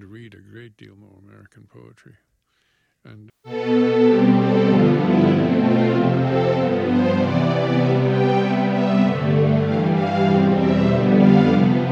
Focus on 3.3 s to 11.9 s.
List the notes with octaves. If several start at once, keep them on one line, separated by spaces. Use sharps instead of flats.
B2 B3 A4
B2 G3 C4 G4
A4
G2 D3 F3 B3 F4
E4
B2 A3 C4
F4
F2 C3 F3 C4
A4
G2 F3 B3
C5
C3 E3 B3 D5
C3 G3 B3 E5
G5
C3 G3 B3 E5
E5
G2 D3 A3
G2 E3 G3 F5
F5
E2 B2 G3 C4
E5
F2 D3 G3 B3
F5
C3 F3 B3